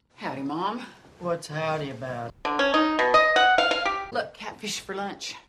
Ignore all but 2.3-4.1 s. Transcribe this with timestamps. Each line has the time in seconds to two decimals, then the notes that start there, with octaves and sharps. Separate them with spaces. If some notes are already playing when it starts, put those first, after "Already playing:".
2.45 D3
2.59 C#4
2.74 D#4
2.99 B2
3.14 D#5
3.36 F#5
3.58 F5
3.71 F5
3.85 G4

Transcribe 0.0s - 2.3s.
Howdy, Mom. What's howdy about?